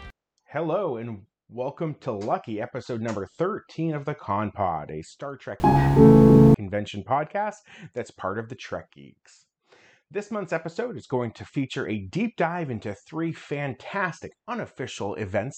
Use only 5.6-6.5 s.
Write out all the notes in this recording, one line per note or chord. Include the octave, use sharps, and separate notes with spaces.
C#2 G#5
C#3 E3 A3
C#2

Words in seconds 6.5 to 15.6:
convention podcast that's part of the Trek Geeks. This month's episode is going to feature a deep dive into three fantastic unofficial events